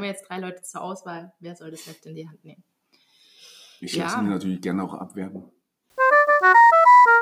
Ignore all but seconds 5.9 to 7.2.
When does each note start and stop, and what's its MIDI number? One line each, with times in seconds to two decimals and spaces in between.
5.99 6.07 72
6.11 6.22 74
6.28 6.37 74
6.43 6.51 66
6.54 6.70 82
6.72 6.85 76
6.86 7.04 83
7.07 7.18 70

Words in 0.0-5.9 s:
haben jetzt drei Leute zur Auswahl. Wer soll das Heft in die Hand nehmen? Ich Ja. lasse mich natürlich gerne auch abwerben.